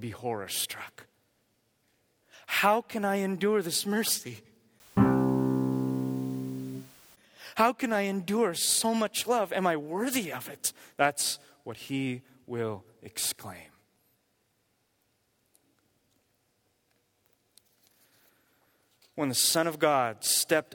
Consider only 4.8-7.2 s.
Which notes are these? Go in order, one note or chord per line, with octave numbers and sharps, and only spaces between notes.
C3 G3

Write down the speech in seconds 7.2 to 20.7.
How can I endure so much love? Am I worthy of it? That's what he will exclaim. When the Son of God stepped